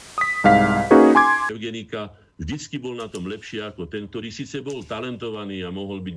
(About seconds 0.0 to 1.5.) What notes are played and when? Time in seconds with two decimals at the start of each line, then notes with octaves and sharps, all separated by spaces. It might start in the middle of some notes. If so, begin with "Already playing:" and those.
0.18 D#6 B6
0.44 C2 G#2 F5 B6
0.91 A#3 C#4 D#4 F#4 G#4 B4
1.15 G#5 C6 D6 G#6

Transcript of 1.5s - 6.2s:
eugenika, vždycky bol na tom lepšie ako ten, ktorý síce bol talentovaný a mohol byť